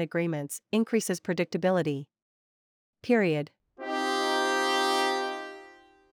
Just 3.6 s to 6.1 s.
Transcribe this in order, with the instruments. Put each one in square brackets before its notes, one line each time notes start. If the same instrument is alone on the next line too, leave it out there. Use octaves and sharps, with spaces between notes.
[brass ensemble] C4 D#4 F4 G4